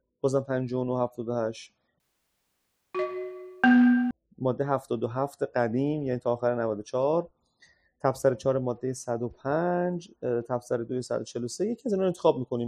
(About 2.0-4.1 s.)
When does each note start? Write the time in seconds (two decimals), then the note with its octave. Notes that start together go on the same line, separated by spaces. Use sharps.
2.95 F#4 D#5
3.64 B3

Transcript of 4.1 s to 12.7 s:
ماده 77 قدیم یعنی تا آخر 94 تفسیر 4 ماده 105 تفسیر 2 143 یکی از اینا رو انتخاب می‌کنیم.